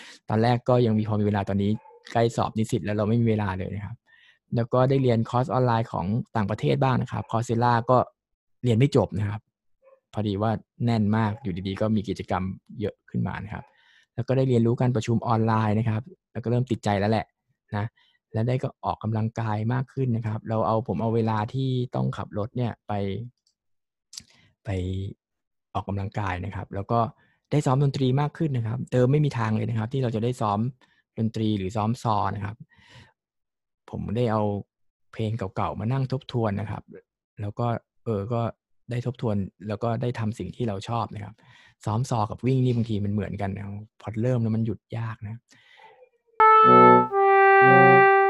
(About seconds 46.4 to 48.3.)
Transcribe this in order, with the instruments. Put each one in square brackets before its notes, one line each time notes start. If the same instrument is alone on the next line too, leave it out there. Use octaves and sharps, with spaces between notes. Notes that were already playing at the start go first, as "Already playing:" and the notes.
Already playing: [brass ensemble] A4
B2 F#3
G4
C3 F#3